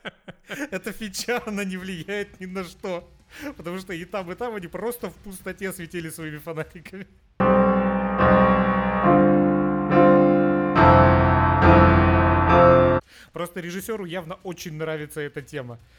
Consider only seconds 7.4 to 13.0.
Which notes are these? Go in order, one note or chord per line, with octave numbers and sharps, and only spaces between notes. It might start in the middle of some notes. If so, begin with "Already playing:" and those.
Already playing: B1 B2 G3 C4 G4
B1 B2 G3 C4 G4
D3 G3 C4 F4
D3 G3 C4 F4
G1 F2 C3 E3
G1 F2 C3 E3
F2 C3 F3